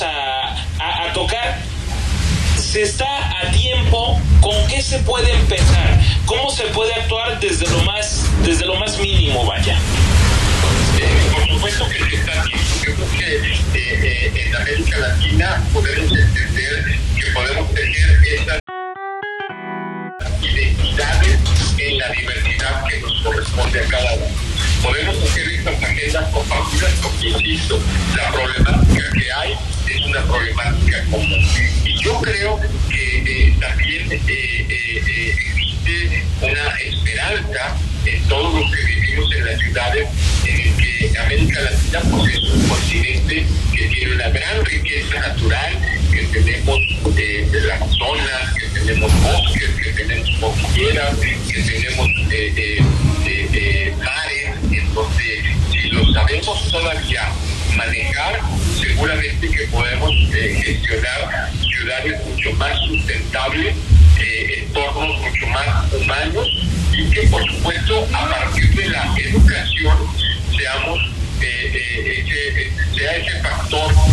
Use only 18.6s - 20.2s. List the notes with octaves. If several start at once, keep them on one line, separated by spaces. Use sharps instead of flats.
F#4
G4
G#4
G4
E3 G3 B3 F#4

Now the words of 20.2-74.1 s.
Compartidas porque, insisto, la problemática que hay es una problemática común. Y yo creo que eh, también eh, eh, existe una esperanza en todos los que vivimos en las ciudades, en el que América Latina es un continente que tiene una gran riqueza natural, que tenemos las Amazonas, que tenemos bosques, que tenemos cordilleras, que tenemos lo sabemos todavía manejar, seguramente que podemos gestionar ciudades mucho más sustentables, entornos mucho más humanos y que por supuesto a partir de la educación seamos ese, sea ese factor